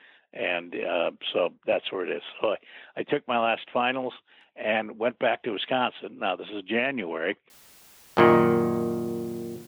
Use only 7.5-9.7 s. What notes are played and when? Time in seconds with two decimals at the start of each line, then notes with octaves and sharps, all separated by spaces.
8.17 F#2 A#2 D#3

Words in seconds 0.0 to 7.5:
And uh, so that's where it is. So I, I took my last finals and went back to Wisconsin. Now this is January.